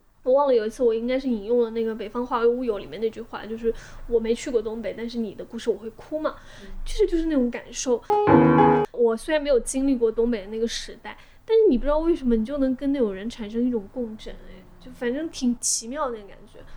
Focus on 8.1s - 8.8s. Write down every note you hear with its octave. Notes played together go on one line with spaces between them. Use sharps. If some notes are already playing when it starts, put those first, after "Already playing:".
Already playing: G#4
D#2 C#3 E3 B3
G#4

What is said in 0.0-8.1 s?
我忘了有一次，我应该是引用了那个《北方化为乌有》里面那句话，就是我没去过东北，但是你的故事我会哭嘛，其实就是那种感受。